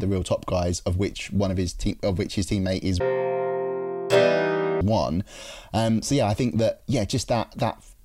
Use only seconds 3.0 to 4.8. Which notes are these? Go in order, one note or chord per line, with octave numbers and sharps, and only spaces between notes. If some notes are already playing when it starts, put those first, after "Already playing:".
Already playing: C3 F3 A#3
E3 G3 B3 D#4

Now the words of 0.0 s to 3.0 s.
the real top guys of which one of his team of which his teammate is